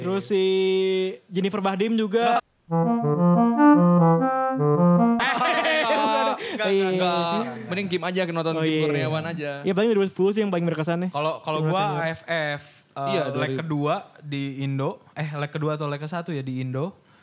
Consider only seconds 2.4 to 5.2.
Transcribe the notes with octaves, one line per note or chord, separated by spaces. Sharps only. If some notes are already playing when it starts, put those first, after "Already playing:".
E3
A#3
D3
F3
A#3
D4
F3
E3
C4
D3
F3
A#3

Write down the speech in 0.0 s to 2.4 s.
Terus si Jennifer Bahdim juga.